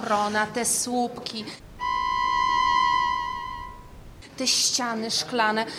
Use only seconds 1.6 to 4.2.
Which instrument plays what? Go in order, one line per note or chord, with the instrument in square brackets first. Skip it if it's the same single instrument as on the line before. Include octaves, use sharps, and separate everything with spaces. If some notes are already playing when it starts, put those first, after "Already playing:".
[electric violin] B5 C6